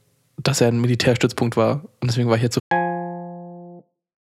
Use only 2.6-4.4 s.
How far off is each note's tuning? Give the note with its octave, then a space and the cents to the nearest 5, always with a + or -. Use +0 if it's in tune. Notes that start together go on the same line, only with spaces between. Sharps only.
F3 +0 G#5 +0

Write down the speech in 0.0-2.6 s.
dass er ein Militärstützpunkt war. Und deswegen war ich jetzt so